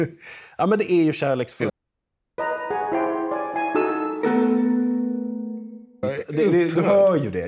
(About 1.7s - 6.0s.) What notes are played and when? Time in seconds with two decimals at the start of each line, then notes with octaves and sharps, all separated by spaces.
2.38 B4 D#5 A#5
2.70 G#4 F#5 G#5
2.92 E4 C5 G5 C6
3.31 D5 G#5
3.54 E4 G#5
3.75 D#4 F#4 A4 E6
4.23 A3 B3 A4 A#4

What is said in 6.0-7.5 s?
Jag är Det, det, du hör ju det.